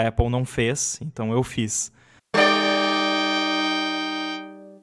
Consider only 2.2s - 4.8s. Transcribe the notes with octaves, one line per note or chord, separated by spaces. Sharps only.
G3 D#4 D5 G5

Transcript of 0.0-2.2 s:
a Apple não fez, então eu fiz.